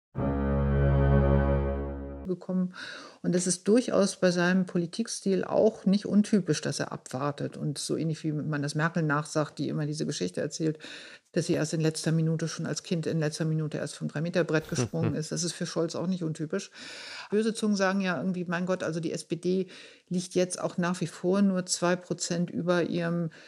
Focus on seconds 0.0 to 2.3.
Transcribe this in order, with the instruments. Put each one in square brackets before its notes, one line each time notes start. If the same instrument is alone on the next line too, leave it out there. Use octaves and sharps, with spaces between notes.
[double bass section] C#2 C#3